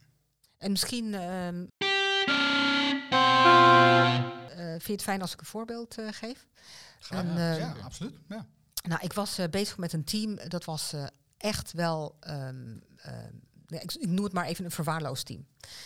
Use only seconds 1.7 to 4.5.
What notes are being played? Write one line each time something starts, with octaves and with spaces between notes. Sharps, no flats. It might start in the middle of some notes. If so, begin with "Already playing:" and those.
G4
C#4 D5 F6
B2 C4 C5 F#5
F4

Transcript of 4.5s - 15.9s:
vind je het fijn als ik een voorbeeld eh, geef. Graag, En, ja, eh, ja, absoluut. Ja. nou, ik was eh, bezig met een team, dat was eh, echt wel, ehm, ik, ik noem het maar even een verwaarloosd team.